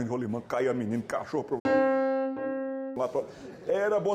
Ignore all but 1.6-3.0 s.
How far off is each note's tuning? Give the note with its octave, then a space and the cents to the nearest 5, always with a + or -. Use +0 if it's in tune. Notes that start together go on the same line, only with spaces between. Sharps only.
C4 +30
C4 +35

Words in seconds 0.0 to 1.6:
de rolimão, caía menino, cachorro para um